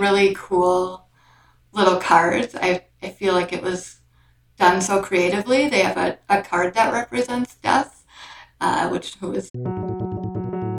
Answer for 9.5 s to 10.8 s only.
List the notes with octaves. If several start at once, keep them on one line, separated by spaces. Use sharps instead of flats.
B2
A#2 F#3
G#2
F#3
A2
A2 F#3
G#2
F#3
A2
A2 F#3
A#2
F#3
A2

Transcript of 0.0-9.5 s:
really cool little cards. I I feel like it was done so creatively. They have a, a card that represents death, uh, which is